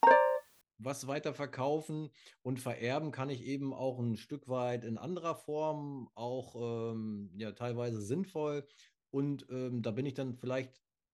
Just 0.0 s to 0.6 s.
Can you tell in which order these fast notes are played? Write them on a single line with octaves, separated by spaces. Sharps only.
A#5 C5 D5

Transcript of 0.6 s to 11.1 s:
was weiter verkaufen und vererben kann ich eben auch ein Stück weit in anderer Form, auch ja teilweise sinnvoll. Und da bin ich dann vielleicht